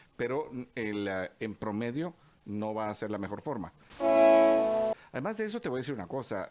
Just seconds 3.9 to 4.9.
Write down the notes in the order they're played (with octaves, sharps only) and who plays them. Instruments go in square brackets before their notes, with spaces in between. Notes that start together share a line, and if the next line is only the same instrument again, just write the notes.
[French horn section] B2 A3 C#4 E4